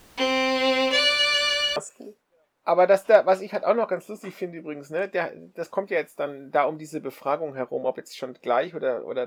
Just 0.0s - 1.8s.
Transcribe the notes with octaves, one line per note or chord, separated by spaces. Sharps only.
C4
D5 F#6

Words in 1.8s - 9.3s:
Whisky. Aber das da, was ich halt auch noch ganz lustig finde übrigens, ne, der, das kommt ja jetzt dann da um diese Befragung herum, ob jetzt schon gleich oder, oder